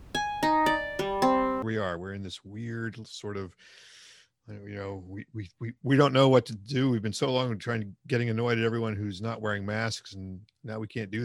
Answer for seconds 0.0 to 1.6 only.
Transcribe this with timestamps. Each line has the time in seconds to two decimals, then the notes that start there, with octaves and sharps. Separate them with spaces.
0.15 G#5
0.43 D#4
0.66 D5
0.99 G3
1.22 C4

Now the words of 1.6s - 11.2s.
we are. We're in this weird sort of you know we, we we we don't know what to do we've been so long trying to getting annoyed at everyone who's not wearing masks and now we can't do